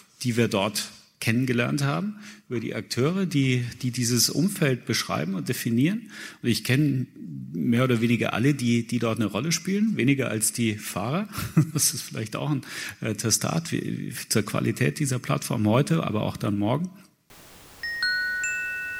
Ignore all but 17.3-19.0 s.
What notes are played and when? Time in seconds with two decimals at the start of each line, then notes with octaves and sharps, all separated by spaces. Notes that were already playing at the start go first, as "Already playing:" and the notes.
17.83 A#6
18.03 F#6
18.44 E7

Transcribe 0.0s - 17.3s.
die wir dort kennengelernt haben, über die Akteure, die, die dieses Umfeld beschreiben und definieren. Und ich kenne mehr oder weniger alle, die, die dort eine Rolle spielen, weniger als die Fahrer. Das ist vielleicht auch ein äh, Testat zur Qualität dieser Plattform heute, aber auch dann morgen.